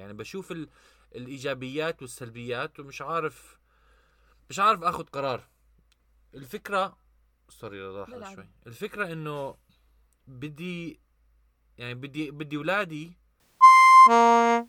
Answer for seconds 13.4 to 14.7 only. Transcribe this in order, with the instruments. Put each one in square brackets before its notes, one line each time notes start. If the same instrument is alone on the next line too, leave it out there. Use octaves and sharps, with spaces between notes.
[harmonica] C6
A#3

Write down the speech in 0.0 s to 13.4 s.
يعني بشوف ال... الإيجابيات والسلبيات ومش عارف مش عارف اخذ قرار. الفكرة سوري راح. شوي. الفكرة إنه بدي يعني بدي بدي اولادي